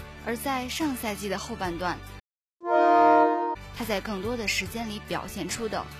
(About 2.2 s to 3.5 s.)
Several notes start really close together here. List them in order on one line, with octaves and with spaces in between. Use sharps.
F4 A#4 D#5 D#4